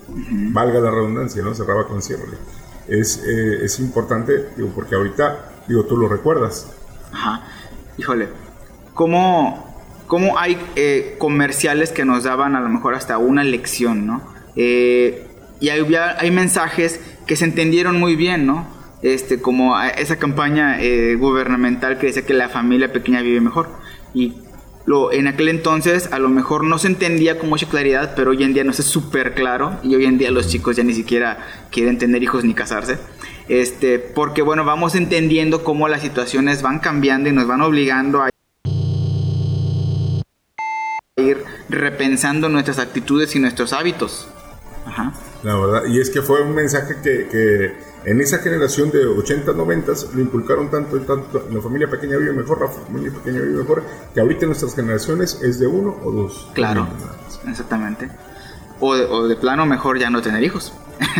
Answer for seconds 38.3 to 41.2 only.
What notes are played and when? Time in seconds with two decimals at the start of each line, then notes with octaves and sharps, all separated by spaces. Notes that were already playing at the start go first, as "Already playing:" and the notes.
38.65 G2 C3 D#3
40.58 A5 C7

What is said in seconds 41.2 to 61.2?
ir repensando nuestras actitudes y nuestros hábitos. Ajá. La verdad, y es que fue un mensaje que, que en esa generación de 80, 90 lo inculcaron tanto y tanto. La familia pequeña vive mejor, la familia pequeña vive mejor, que ahorita en nuestras generaciones es de uno o dos. Claro. Exactamente. O de, o de plano mejor ya no tener hijos.